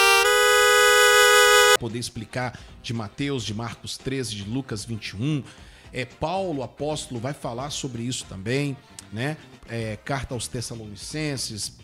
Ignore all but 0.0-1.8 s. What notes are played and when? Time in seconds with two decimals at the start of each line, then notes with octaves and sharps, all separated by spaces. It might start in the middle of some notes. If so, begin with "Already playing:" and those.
Already playing: G4 A#4
0.24 G#4 B4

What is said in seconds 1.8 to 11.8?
poder explicar de Mateus, de Marcos 13, de Lucas 21. É, Paulo, apóstolo, vai falar sobre isso também, né? É, carta aos Tessalonicenses,